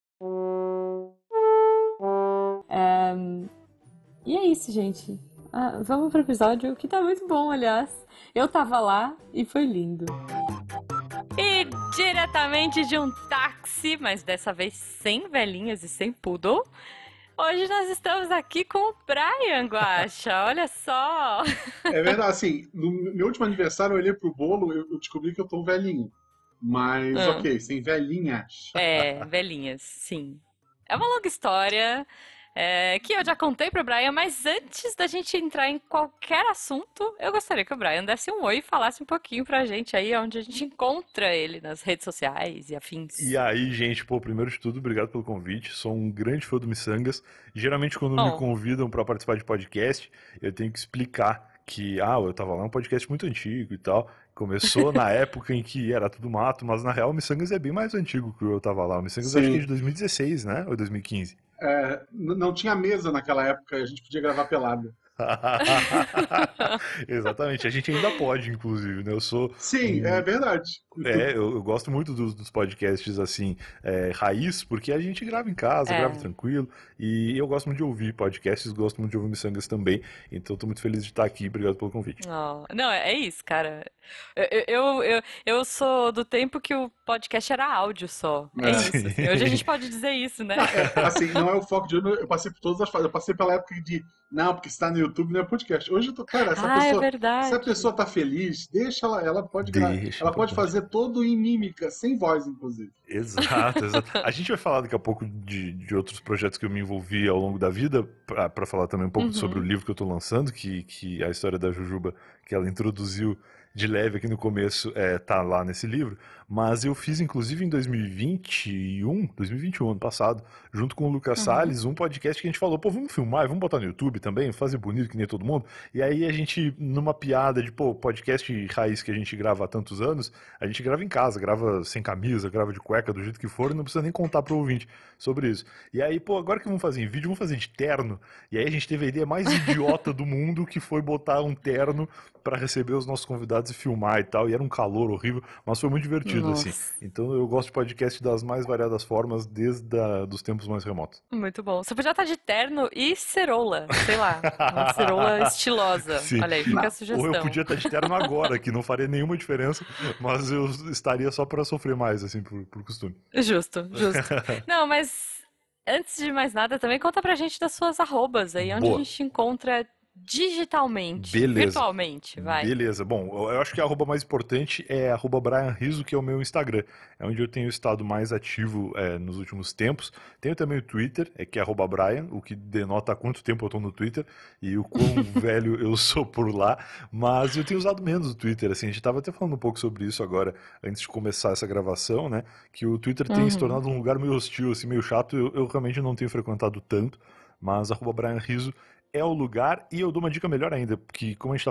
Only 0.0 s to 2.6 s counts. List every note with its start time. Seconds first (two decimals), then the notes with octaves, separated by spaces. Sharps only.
0.22 F#3
1.33 A4
2.01 G3